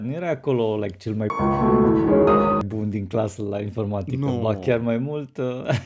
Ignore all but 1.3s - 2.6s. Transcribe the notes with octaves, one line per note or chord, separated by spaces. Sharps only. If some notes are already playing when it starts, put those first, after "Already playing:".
Already playing: C#6
C#2
B2 A3
E2
D#3 G#3 C#4
G#1 D#6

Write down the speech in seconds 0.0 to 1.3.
nu era acolo like, cel mai